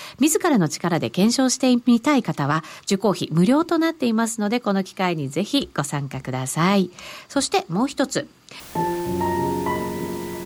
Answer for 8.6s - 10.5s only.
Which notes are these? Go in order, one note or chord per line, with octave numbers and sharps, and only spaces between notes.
F3 A5
F#2
A#5
C#3
A#3 B5
F3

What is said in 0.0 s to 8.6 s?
自らの力で検証してみたい方は、受講費無料となっていますので、この機会にぜひご参加ください。そしてもう一つ。